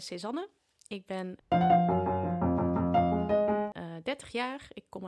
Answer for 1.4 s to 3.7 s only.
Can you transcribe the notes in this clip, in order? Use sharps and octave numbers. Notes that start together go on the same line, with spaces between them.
F3 F5
F#5
F3 F5
F#2
F#2
F3
F2
F2
F2
F2 F5
G#3
G#3 D#5
G#3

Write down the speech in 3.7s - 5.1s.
uh, eh, 30 jaar, ik kom